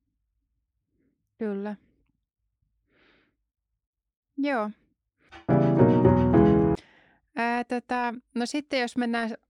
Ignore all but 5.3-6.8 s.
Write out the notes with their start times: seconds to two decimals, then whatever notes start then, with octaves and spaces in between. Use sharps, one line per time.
5.49 C#3 E3 G3 B3 E4
5.77 B2 F#3 A#3 D#4
6.04 E2 B2 F#3
6.33 C#2 C#3 E3 G#3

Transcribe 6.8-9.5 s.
Ää, tota, no sitten jos mennään